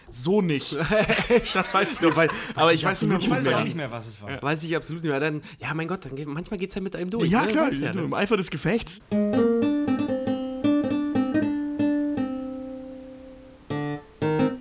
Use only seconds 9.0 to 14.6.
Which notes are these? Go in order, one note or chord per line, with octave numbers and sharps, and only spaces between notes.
G#3
C4
A#3
D4
C4
D4
C4
C4
D4
C4
D4
C4
D#4
D4
D4
C4
D3
D#3
C4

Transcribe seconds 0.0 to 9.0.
So nicht. das weiß ich noch, weil, aber ich weiß nicht mehr, ich weiß auch nicht mehr, was es war. Weiß ich absolut nicht mehr. Dann, ja, mein Gott, dann, geht- manchmal geht's ja mit einem durch. Ja, ne? klar, ja, du, im Eifer des Gefechts.